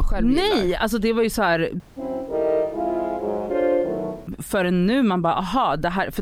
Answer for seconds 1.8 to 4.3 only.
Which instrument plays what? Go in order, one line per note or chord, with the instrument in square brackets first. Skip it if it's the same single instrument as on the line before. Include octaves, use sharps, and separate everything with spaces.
[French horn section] F#3 C4 C#4 E4
D#3 G3 E4 A4 A#4 D#5
F2 G#3 E4 F4
G#2 F#3 G#3
D4 F4 G4 A4 C5 C#5
B2 D#3 E3 F#3 A3 A4